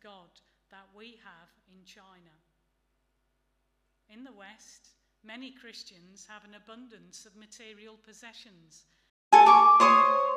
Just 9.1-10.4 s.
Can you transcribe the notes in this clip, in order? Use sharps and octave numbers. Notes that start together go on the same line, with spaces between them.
A4 G#5
C#6 D6
C5 C#5 C6 D#6